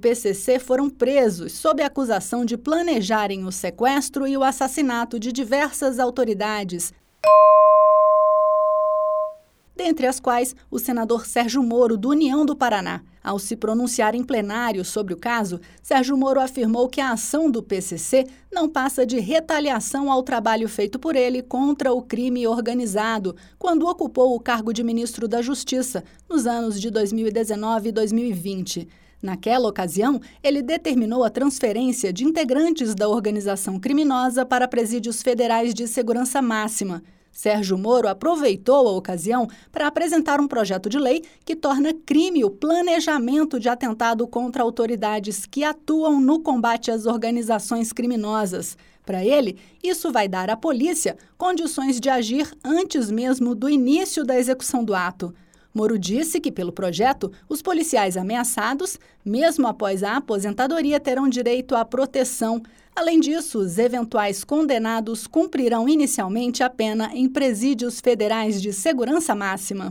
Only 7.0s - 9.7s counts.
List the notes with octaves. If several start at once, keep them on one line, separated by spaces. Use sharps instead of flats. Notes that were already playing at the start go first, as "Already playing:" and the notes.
D#5 C6